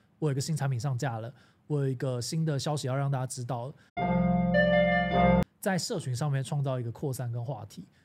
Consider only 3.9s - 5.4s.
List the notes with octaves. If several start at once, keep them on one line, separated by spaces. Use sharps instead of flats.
C2 C3 F3 F5
D5
F5
D5
C2 C3 F3 F5